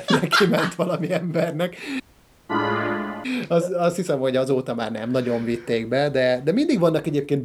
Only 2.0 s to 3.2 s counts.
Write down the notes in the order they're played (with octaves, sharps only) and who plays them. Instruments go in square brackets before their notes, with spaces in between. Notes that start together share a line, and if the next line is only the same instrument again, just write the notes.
[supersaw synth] A2 G#3 D4 F4 B5